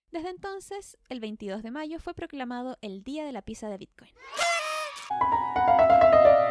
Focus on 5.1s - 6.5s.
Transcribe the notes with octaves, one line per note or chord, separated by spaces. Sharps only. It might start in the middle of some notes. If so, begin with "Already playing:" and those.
Already playing: F#5 G#5
B5
A#5
F#5
F5
E5
F5
E5
D#5
D5